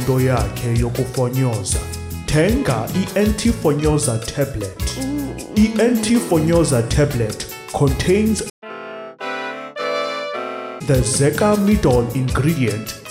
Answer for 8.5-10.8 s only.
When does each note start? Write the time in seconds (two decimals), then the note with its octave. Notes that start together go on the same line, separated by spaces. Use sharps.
8.63 C3 E3 A3 F4
9.20 D3 A3 C4 G4 B4
9.76 E3 A3 C4 B4 D5
10.32 B2 A3 C4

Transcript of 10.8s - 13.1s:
the zecamidol ingredient